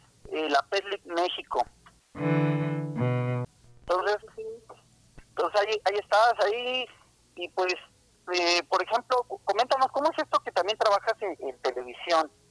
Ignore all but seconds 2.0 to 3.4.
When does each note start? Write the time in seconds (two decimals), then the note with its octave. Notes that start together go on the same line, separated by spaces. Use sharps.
2.17 D3 E3
2.97 B2